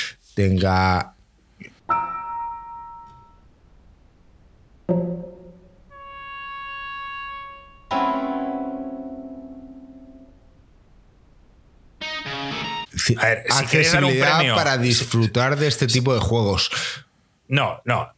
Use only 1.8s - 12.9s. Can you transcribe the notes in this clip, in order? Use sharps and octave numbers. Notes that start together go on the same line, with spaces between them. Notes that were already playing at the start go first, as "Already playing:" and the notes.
A#5 E6 D7
F3 F#3
C#5
F#3 A3 C4 C#4 E4 B4
D#4
C#3
D#3 A3
A#5